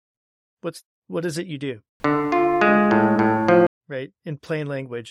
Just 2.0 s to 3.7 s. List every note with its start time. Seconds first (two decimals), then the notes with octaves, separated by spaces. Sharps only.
2.04 D3
2.32 F4
2.61 G#3
2.91 A2
3.19 A2
3.48 F3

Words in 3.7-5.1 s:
Right. In plain language.